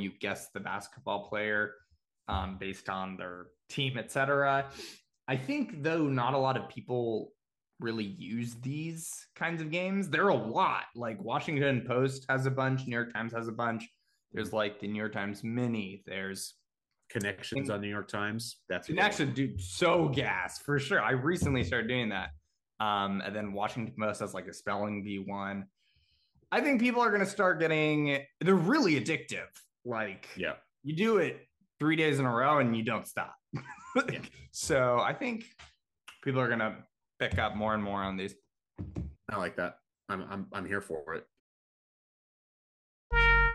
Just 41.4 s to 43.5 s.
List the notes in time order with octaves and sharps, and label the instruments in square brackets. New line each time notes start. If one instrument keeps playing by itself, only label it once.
[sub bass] F#1 [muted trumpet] A#4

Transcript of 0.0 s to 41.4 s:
You guess the basketball player um, based on their team, etc. I think though not a lot of people really use these kinds of games. There are a lot. Like Washington Post has a bunch, New York Times has a bunch. There's like the New York Times Mini. There's Connections on New York Times. That's a good one. Connection, dude, so gas for sure. I recently started doing that. Um, and then Washington Post has like a spelling bee one. I think people are going to start getting, they're really addictive. Like, Yeah, you do it three days in a row and you don't stop. Yeah. So I think people are going to pick up more and more on these. I like that. I'm I'm I'm here for it.